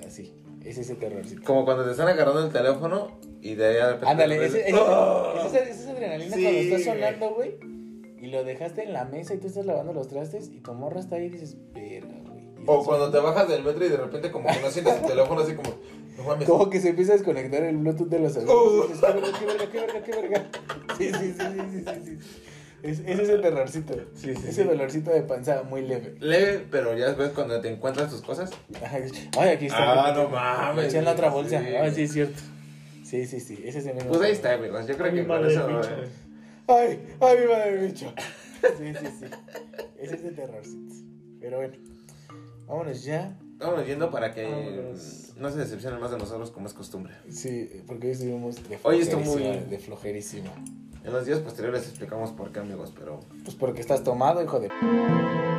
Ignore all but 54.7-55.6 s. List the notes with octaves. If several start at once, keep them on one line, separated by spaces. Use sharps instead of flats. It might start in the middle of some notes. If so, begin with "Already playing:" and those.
Already playing: C4 E4 A4 C5
A#3
E3
E3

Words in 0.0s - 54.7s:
Así. Es ese terrorcito. Como cuando te están agarrando el teléfono y de ahí de repente- Ándale, ese, ese- ¡Oh! esa, esa adrenalina Sí, cuando está güey. sonando, güey. Y lo dejaste en la mesa y tú estás lavando los trastes y tu morra está ahí y dices, verga, güey. O cuando te bajas del metro y de repente como que no sientes tu teléfono así como, no mames. Como que se empieza a desconectar el Bluetooth de los Uh. audífonos. "Qué verga, qué verga, qué verga, qué verga". Sí, sí, sí, sí, sí, sí, sí. Es, ese es el terrorcito. Sí, sí, ese sí. dolorcito de panza muy leve. Leve, pero ya ves cuando te encuentras tus cosas. Ay, ay, aquí está. Ah, no mames. En la otra bolsa. Sí. Ay, sí, es cierto. Sí, sí, sí. Ese es el mismo. Pues ahí está, amigos. Yo creo Mi que con madre eso. eh, Ay, ay, mi madre bicho. Sí, sí, sí. Ese es el terrorcito. Pero bueno, vámonos ya. Vámonos yendo para que Vámonos. no se decepcionen más de nosotros como es costumbre. Sí, porque hoy estuvimos de Hoy estuvo flojerísima, muy- De flojerísima. En los días posteriores explicamos por qué, amigos, pero, Pues porque estás tomado, hijo de